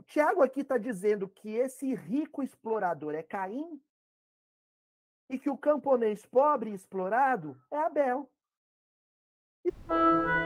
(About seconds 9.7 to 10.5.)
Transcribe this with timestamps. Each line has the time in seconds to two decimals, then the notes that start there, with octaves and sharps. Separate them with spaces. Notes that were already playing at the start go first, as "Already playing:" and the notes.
9.89 D2 E4
10.12 E3
10.24 B4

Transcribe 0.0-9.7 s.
Tiago aqui está dizendo que esse rico explorador é Caim e que o camponês pobre e explorado é Abel. E